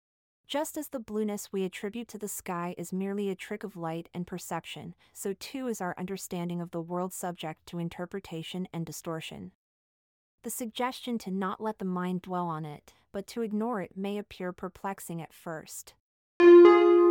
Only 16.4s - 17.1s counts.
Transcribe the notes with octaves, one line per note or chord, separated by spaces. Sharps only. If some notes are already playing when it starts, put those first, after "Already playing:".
Already playing: F4
G#4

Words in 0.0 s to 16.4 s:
Just as the blueness we attribute to the sky is merely a trick of light and perception, so too is our understanding of the world subject to interpretation and distortion. The suggestion to not let the mind dwell on it, but to ignore it may appear perplexing at first.